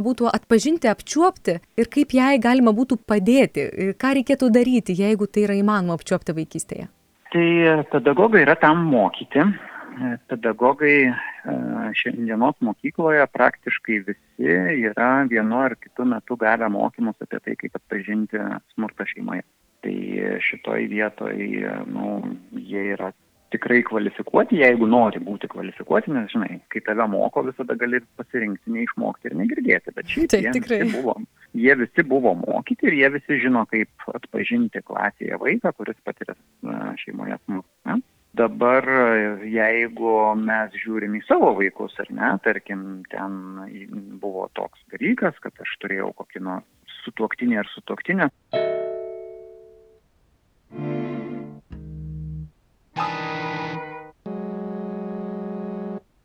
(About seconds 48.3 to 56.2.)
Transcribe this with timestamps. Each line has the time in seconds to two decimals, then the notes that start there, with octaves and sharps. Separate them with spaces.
48.53 F#4 A4 D#5 E5
50.74 D3 A3 B3 F4
51.70 C#2 D#3
52.97 D#3 E3 D4 B4 G#5 A5 D#6
54.26 F#3 G#3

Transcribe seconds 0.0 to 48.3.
būtų atpažinti, apčiuopti ir kaip jai galima būtų padėti, ką reikėtų daryti, jeigu tai yra įmanoma apčiuopti vaikystėje vaikystėje? Tai pedagogai yra tam mokyti. Pedagogai e, šiandienos mokykloje praktiškai visi yra vienu ar kitu metu gavę mokymus apie tai, kaip atpažinti smurtą šeimoje. Tai šitoj vietoj, nu, jie yra tikrai kvalifikuoti, jeigu nori būti kvalifikuoti, nes, žinai, kai tave moko, visada gali pasirinkti neišmokti ir negirdėti, bet šiaip jie, visi buvo, jie visi buvo mokyti ir jie visi žino, kaip atpažinti klasėje vaiką, kuris patiria šeimoje smurtą. Dabar, jeigu mes žiūrim į savo vaikus, ar ne, tarkim, ten buvo toks dalykas, kad aš turėjau kokį nors sutuoktinį ar sutuoktinę,